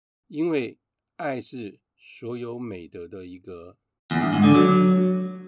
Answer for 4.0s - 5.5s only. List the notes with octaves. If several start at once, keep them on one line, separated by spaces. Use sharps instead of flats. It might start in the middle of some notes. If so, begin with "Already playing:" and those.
E2
G2
G#2
D3
F#3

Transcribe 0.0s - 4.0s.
因为爱是所有美德的一个。